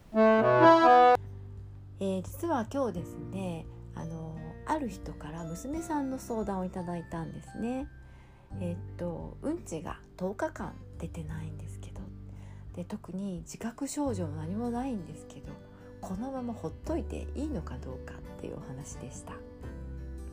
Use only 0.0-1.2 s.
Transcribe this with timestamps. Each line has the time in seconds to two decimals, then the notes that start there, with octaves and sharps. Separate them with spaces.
0.15 A3
0.38 B2
0.61 E4
0.83 B3